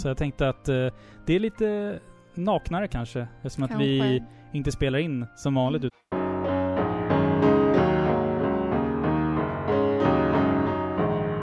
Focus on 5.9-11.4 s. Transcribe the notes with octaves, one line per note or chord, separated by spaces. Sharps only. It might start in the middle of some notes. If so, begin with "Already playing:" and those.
F#1 F#2 F#3 D#4
F#2 F#3 C#4
A#1 G#2 G#3 D#4
G#1 F#2 D#3 G#3 C#4
C#2 C#3 G#3 D#4
D#2 D#3 F#3
G#2 F#3 A#3
C#2 C#3 F#3
D#2 C#3 A#3 D#4
D#2 D#3 A#3 D#4
F#1 F#2 C#3
G#2 G#3 C#4
D#2 C#3 F#3 D#4
G#1 F#2 C#3 F#3 D#4
F#2 F#3 D#4
A#1 G#2 D#3 G#3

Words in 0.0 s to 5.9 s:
Så jag tänkte att eh, det är lite naknare kanske. Eftersom att vi Kanske. inte spelar in som vanligt Mm.